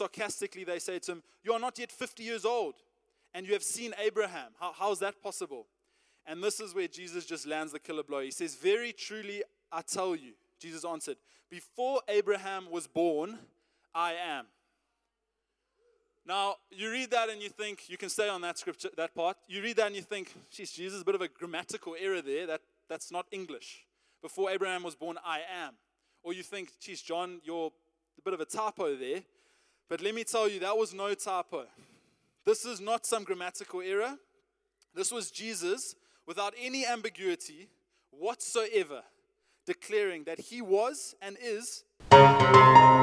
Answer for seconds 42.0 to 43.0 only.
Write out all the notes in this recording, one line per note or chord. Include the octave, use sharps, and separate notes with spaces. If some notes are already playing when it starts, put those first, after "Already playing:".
C#3 A#5
C3
C3 C6
A#5